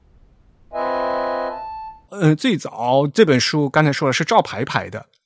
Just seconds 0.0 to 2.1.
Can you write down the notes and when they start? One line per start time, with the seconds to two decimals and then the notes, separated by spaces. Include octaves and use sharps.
0.73 C4 F4 B4 D#5 E5 G#5
1.49 A5